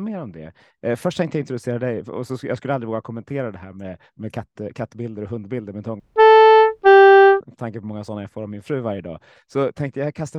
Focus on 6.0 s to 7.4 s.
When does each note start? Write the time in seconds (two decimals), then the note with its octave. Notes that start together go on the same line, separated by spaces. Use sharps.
6.18 A4
6.85 G4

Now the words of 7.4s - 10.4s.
tanke på många sådana jag får av min fru varje dag. Så tänkte jag kasta